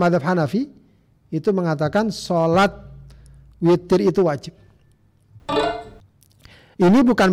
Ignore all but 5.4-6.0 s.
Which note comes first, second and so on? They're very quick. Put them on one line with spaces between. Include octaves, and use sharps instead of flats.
D4 D#4 A4 B4 F5